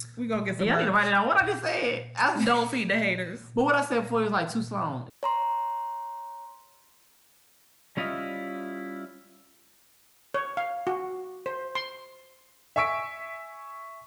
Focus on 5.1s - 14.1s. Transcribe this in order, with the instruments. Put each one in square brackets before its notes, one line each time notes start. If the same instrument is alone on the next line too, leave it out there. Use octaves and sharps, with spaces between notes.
[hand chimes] C#5 A#5 C6
[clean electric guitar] G3 C#4 E4 F4 D#5 E5
[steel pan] C#5
F5
F#4
C5
C6
[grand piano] E5 G#5 C#6 E6 B6 D7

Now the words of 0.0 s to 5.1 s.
We gonna get some. Yeah, I need to write it down. What I just said. I- Don't feed the haters. But what I said before was like two slogans.